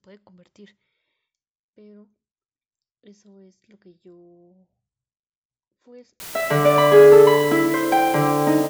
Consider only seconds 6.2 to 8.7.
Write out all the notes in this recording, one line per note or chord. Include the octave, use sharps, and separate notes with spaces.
E5
D3
D5
B5
G#4
A4
B5
E4
C5
G5
D3
D#4